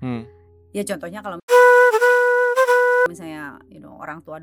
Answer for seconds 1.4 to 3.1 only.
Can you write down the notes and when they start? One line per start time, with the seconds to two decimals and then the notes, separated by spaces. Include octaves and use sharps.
1.50 B4
1.92 A4
2.00 B4
2.55 C5
2.67 B4